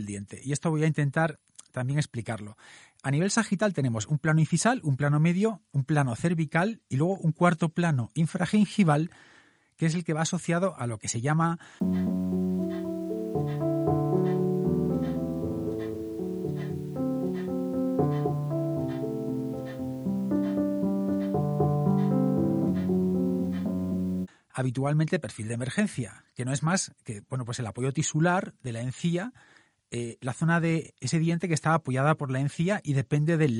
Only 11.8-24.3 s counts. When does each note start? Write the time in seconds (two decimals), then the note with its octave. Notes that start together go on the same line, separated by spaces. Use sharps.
11.81 F#2
12.07 F#2
12.32 F#3
12.59 E4
12.84 E4
13.10 A3
13.35 D3
13.61 E4
13.87 D3
14.12 F#3
14.38 F#3
14.65 E2
14.90 C4
15.16 E4
15.42 A2
15.67 A3
15.93 A2
16.19 F#3
16.44 D3
16.70 D3
16.96 C4
17.22 F#3
17.48 C4
17.73 C4
17.99 D3
18.26 D3
18.50 E4
18.76 C3
19.02 A3
19.28 C3
19.53 C4
19.79 C3
20.05 G3
20.31 D4
20.57 D4
20.82 G3
21.08 D4
21.34 D3
21.60 D3
21.86 G3
22.11 C4
22.37 A2
22.63 F#2
22.89 F#3
23.14 C4
23.40 F#2
23.66 F#2
23.92 F#2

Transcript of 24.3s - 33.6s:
habitualmente perfil de emergencia, que no es más que bueno, pues el apoyo tisular de la encía, eh, la zona de ese diente que está apoyada por la encía y depende del